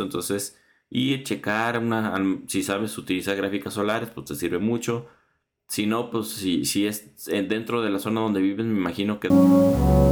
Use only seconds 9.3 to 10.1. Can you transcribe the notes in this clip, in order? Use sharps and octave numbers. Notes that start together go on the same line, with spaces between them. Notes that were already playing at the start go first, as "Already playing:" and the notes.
Already playing: G#2 F#3 C#4
C#2 C#3 F#3 B3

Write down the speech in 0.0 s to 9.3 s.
Entonces, y checar una, si sabes utilizar gráficas solares, pues te sirve mucho si no, pues si, si es dentro de la zona donde vives, me imagino que